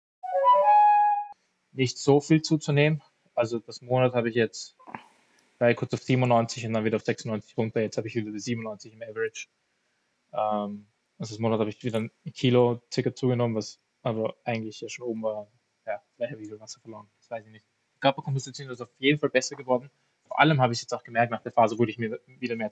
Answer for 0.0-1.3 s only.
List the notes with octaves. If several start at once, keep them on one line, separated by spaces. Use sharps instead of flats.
F#5
C#5
B5
D5
G#5